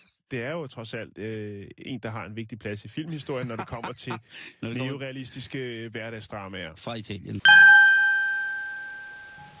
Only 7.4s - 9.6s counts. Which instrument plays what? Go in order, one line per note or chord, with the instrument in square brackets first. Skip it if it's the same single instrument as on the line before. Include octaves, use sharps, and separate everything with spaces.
[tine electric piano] G#5 G6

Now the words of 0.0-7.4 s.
det er jo trods alt øh, en, der har en vigtig plads i filmhistorien, når det kommer til Når det neorealistiske øh, hverdagsdramaer fra Italien.